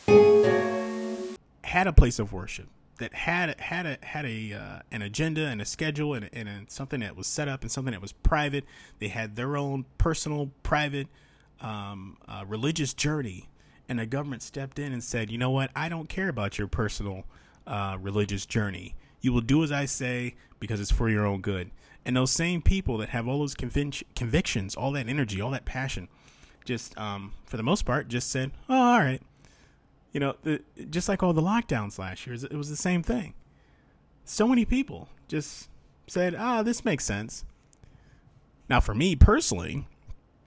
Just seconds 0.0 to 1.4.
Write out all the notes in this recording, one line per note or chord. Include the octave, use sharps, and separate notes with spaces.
A3 G#4 F#5 G#5
A3 A#3 F#4 C#5